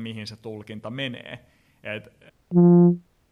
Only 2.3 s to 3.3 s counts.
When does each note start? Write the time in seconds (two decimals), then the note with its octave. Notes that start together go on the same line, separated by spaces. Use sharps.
2.54 F3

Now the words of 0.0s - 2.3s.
mihin se tulkinta menee. Et,